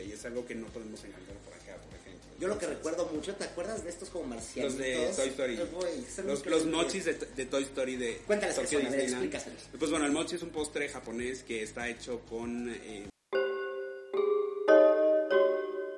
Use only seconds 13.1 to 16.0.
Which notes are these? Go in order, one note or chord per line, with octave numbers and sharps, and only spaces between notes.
G4 C5
G4 G#4
D#4 G4 A4 C#5 D#5
F#4 G4 C#5